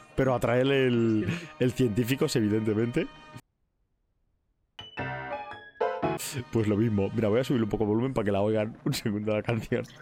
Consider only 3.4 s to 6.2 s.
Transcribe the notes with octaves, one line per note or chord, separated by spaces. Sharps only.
F#7
C2 A6 E7
D5 G#5
G#6
A4 B4 C5 F5 B5
D2 E3 F#4 E5 G#5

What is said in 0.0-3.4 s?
Pero a traer el, el científicos, evidentemente.